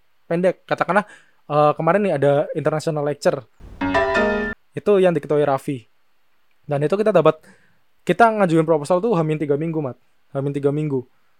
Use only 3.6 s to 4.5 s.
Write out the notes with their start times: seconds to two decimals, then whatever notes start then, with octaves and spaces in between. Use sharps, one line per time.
3.81 F#2
3.94 G4 E5 B5 A6 A#6
4.14 G#3 A#3 D#5 F6 A6 D#7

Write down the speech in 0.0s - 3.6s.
pendek. Katakanlah uh, kemarin nih ada international lecture.